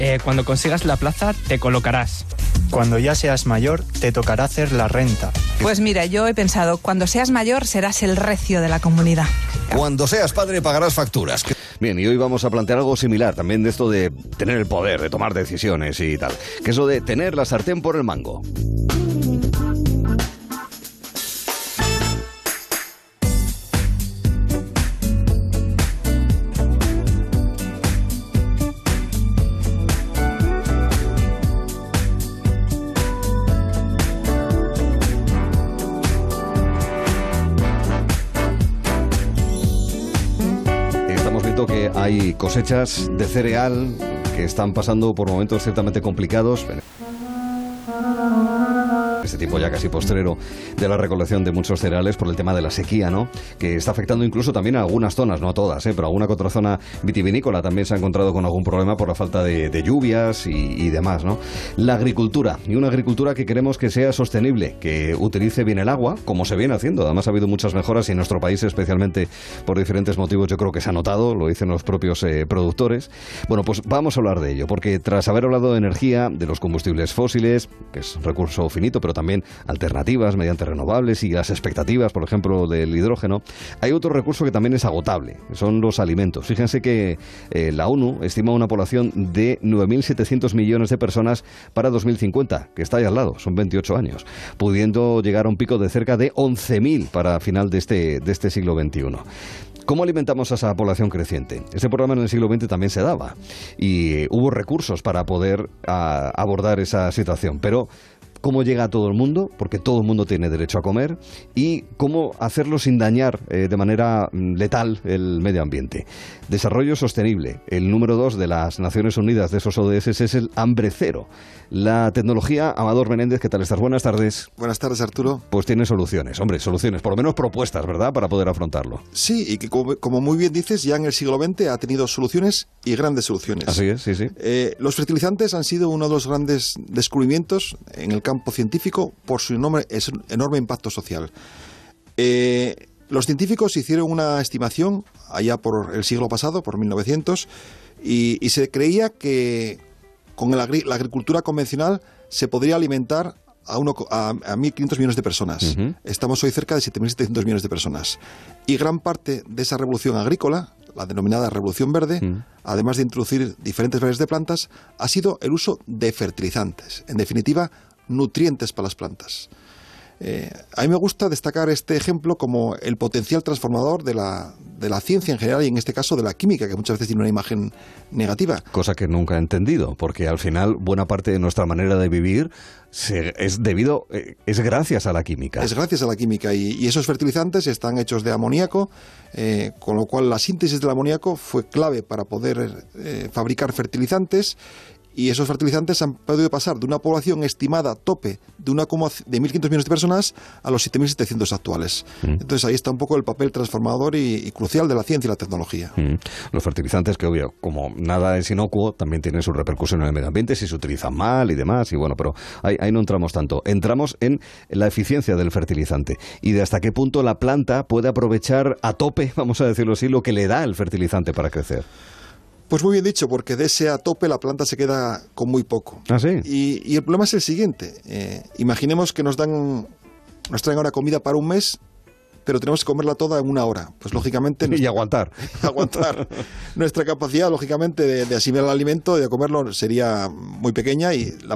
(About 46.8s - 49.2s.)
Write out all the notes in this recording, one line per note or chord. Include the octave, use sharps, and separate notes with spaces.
A#3
B3
A#3
B3
A#3
A3
A#3
B3
B3
A#3